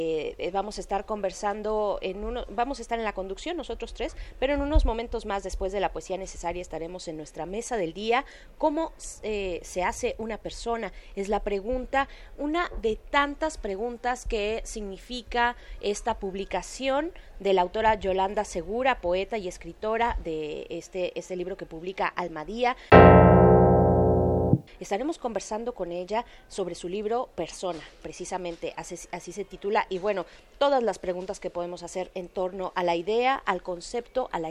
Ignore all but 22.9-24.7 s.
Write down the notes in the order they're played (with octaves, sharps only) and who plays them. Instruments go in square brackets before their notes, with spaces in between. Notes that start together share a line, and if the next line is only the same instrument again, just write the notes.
[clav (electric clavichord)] B1 F2 C4 A#4 E5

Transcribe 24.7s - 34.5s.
Estaremos conversando con ella sobre su libro Persona, precisamente así, así se titula. Y bueno, todas las preguntas que podemos hacer en torno a la idea, al concepto, a la